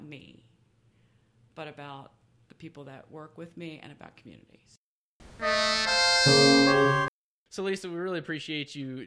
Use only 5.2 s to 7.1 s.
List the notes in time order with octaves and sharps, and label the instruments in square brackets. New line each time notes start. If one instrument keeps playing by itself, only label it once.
[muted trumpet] A3 [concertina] D#5
[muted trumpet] C5 [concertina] F5 A5
[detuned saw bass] C#3 [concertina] A#3
[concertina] G4 C#5 C6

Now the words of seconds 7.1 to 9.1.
So, Lisa, we really appreciate you